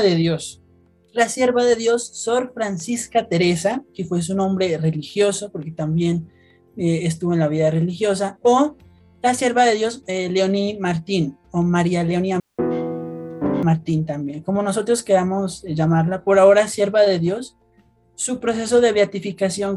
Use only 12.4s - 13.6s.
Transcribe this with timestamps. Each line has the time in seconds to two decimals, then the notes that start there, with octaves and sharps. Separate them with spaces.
12.59 E3 B3 F#4
13.41 D3 G3 C4